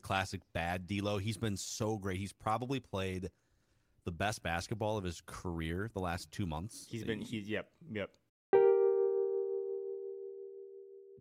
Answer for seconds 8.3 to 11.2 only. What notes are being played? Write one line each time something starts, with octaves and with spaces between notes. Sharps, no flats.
G4 A#4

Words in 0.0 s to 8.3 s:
classic bad D'Lo. He's been so great. He's probably played the best basketball of his career the last two months. He's been, he's, yep, yep.